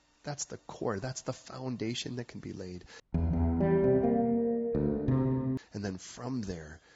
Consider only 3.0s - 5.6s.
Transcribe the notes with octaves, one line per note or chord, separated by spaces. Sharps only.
E2
E2
G3
C3
A#3
D2
C3